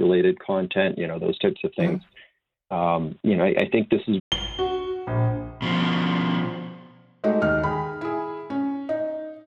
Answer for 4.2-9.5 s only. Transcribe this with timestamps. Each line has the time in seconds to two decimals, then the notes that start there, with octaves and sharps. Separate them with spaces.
4.32 G7
4.59 F#4
5.07 A#1
5.62 B2 F3
7.24 G#3 A3 D#4 F#4 G4
7.42 D#2 D#4 F6
7.63 D#3 G#4 B5
8.01 E4 G#4
8.50 C#4
8.89 D#4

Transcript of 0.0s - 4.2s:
related content, you know, those types of things. Mm-hmm. Um, you know, I, I, think this is